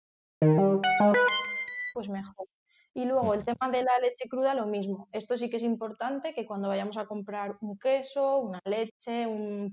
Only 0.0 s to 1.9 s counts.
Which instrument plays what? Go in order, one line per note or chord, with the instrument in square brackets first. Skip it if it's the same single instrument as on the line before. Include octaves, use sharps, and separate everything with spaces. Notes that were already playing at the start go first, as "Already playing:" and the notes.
[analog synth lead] D#3
G3
F#5
G#3
B4
C6
C7
B6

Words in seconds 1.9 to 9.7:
pues mejor. Y luego el tema de la leche cruda, lo mismo. Esto sí que es importante que cuando vayamos a comprar un queso, una leche, un